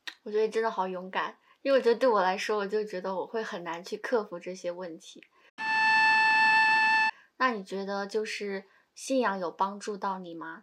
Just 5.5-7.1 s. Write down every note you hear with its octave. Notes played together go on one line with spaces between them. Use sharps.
A5